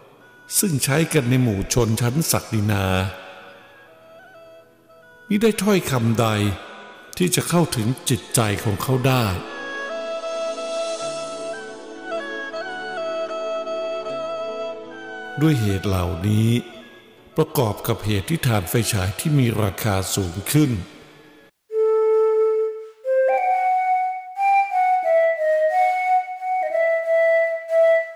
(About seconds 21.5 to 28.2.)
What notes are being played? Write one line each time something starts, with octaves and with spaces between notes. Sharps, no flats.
A4
C5
G5
F#5
G5
F#5
E5
D#5
F#5
F#5
D#5
E5
E5
E5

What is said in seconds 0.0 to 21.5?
ซึ่งใช้กันในหมู่ชนชั้นศักดินามิได้ถ้อยคำใดที่จะเข้าถึงจิตใจของเขาได้ด้วยเหตุเหล่านี้ประกอบกับเหตุที่ฐานไฟฉายที่มีราคาสูงขึ้น